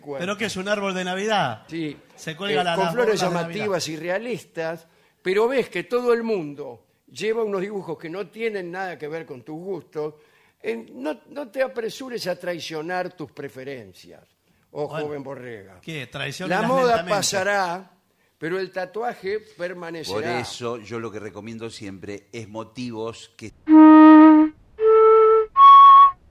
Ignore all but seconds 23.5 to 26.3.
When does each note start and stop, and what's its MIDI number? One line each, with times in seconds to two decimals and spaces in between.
23.68 24.40 63
24.80 25.40 69
25.57 26.04 85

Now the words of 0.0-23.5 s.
cuerpo. ¿Pero qué es un árbol de Navidad? Sí, Se cuelga eh, la- con las flores borlas de llamativas y realistas, pero ves que todo el mundo lleva unos dibujos que no tienen nada que ver con tus gustos, eh, no, no te apresures a traicionar tus preferencias, oh Bueno, joven borrega. ¿Qué? Traición La moda pasará, pero el tatuaje permanecerá. por eso yo lo que recomiendo siempre es motivos que